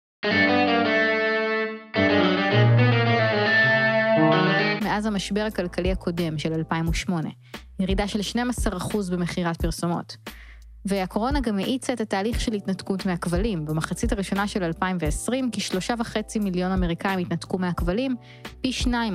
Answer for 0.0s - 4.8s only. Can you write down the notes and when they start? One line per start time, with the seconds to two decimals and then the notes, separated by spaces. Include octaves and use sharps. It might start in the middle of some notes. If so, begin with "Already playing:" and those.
0.24 G#3
0.31 G2 A3
0.49 B3
0.68 A#3
0.85 A3
1.95 G2 A3
2.10 G#3
2.18 F3
2.23 F#3
2.37 G3
2.51 A#2 G#3
2.79 B3
2.92 A#3
3.06 A2 A#3
3.19 A3
3.32 G#3
3.46 A3
3.62 C3
4.16 D#3
4.33 F#3
4.47 G3
4.59 G#3